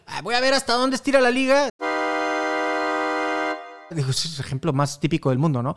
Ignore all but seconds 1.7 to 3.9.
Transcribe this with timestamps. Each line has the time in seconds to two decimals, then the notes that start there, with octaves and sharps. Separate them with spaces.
1.81 D#4 G4 B4 F5 C6